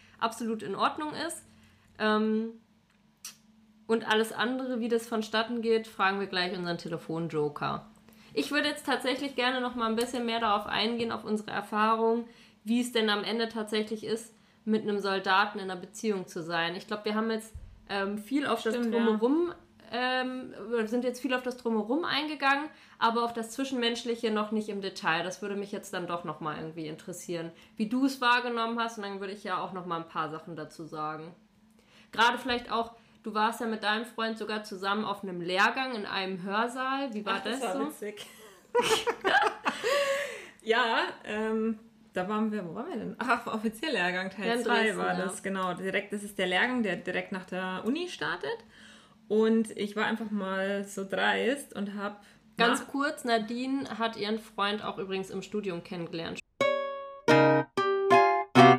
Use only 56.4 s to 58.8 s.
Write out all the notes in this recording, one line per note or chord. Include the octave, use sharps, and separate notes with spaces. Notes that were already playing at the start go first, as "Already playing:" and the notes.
C#5
C#3 D#4 A#4
G4
F4 F5 G#5
C3 B3 F#4 G4 F5